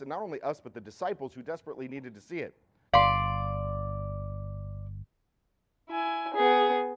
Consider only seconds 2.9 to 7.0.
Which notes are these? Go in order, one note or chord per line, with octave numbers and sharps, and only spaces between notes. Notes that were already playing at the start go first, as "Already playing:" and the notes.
G1 D5 F5 C6
E4 G#5
B3 G#4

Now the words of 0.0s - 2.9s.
And not only us, but the disciples who desperately needed to see it.